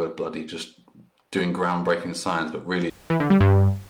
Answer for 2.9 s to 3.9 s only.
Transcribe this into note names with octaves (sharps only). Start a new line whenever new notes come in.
E3
D3
G3
G2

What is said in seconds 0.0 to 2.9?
are bloody just doing groundbreaking science but really